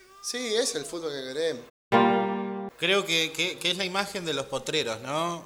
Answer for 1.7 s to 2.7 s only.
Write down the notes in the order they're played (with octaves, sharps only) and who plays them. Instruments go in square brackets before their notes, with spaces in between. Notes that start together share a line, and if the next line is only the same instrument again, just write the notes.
[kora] G3 A#3 F4